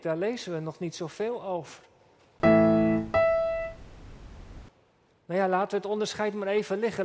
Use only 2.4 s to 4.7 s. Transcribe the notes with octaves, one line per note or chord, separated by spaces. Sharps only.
A2 E3 E5
E5